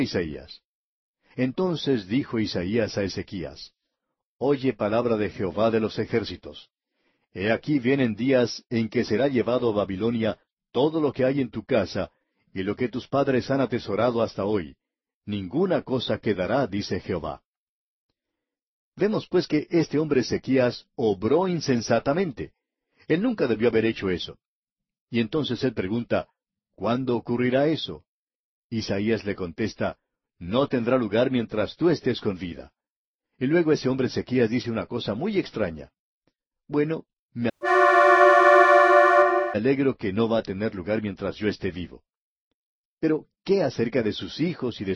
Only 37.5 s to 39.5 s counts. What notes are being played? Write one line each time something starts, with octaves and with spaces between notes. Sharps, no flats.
F4 F#4 D5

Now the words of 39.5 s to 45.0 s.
alegro que no va a tener lugar mientras yo esté vivo. Pero, ¿qué acerca de sus hijos y de